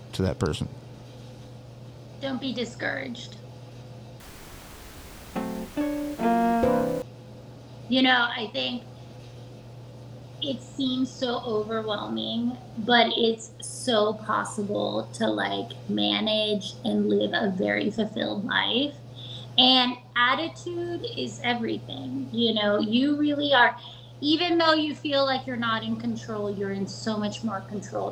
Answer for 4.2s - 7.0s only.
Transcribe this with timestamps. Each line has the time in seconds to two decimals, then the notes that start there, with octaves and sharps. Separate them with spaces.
5.36 F#3 A3 C4
5.77 D4 C#5
6.20 F#2 A#3 F4
6.63 C3 E3 D4 B4 C5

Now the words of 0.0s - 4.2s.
to that person? don't be discouraged.